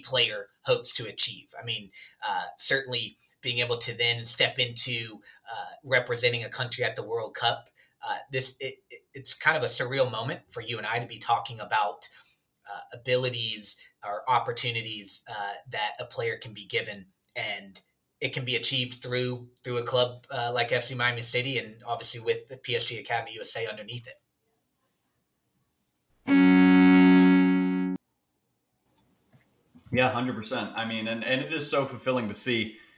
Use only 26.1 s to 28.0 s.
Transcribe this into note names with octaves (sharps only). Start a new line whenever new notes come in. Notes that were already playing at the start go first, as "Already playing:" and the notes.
F#3 C#4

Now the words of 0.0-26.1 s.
player hopes to achieve. I mean, uh, certainly being able to then step into representing a country at the World Cup uh, this it, it's kind of a surreal moment for you and I to be talking about uh, abilities or opportunities uh, that a player can be given, and it can be achieved through through a club uh, like FC Miami City, and obviously with the PSG Academy USA underneath it.